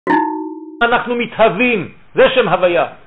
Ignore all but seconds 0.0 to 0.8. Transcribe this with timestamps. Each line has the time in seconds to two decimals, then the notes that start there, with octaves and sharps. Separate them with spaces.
0.07 F#4
0.10 E4
0.12 D#4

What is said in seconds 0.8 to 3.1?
אנחנו מתהווים, זה שם הוויה,